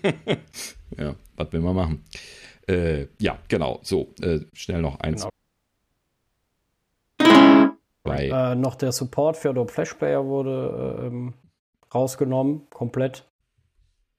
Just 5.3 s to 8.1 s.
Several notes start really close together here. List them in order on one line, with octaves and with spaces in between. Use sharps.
D#4 E4 G#3 C#4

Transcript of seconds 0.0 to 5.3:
ja, was will man machen? Äh, ja, genau. So, äh, schnell noch ein, genau.